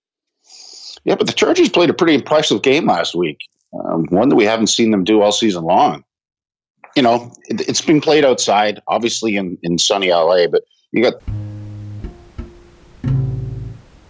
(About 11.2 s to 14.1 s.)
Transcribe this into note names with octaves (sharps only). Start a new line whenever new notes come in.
G#2
F4
F4
A1 C3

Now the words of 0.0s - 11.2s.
Yeah, but the Chargers played a pretty impressive game last week. Um, one that we haven't seen them do all season long. You know, it, it's been played outside, obviously in, in sunny LA, but you got